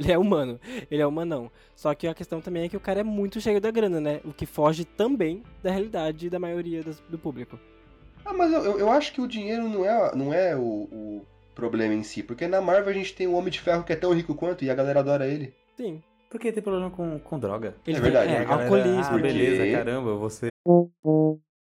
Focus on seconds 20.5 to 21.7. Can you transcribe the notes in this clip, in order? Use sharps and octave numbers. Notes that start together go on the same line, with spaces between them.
F3
D#3